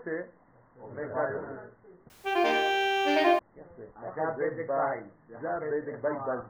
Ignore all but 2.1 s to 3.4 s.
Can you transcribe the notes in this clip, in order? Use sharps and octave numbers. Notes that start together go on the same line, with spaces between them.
G4
F4
A#3 D#4 G4
D4
D#4
F4